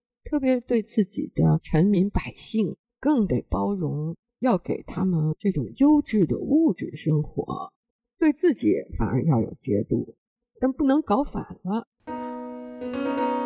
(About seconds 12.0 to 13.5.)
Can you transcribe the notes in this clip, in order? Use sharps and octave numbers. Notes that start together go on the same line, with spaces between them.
B3 D#4
B3
C#4
B3 D#4
B3 D#4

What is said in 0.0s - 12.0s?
特别对自己的臣民百姓，更得包容，要给他们这种优质的物质生活。对自己反而要有节度，但不能搞反了。